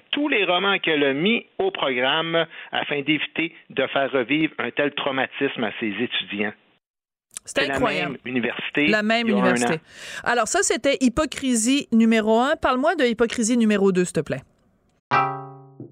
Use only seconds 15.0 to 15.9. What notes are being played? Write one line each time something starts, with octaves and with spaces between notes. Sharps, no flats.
C#3 G4 E5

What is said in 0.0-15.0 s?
tous les romans qu'elle a mis au programme afin d'éviter de faire revivre un tel traumatisme à ses étudiants. C'était C'est incroyable. La même université. La même il y a un université. an. Alors ça, c'était hypocrisie numéro un. Parle-moi de hypocrisie numéro deux, s'il te plaît.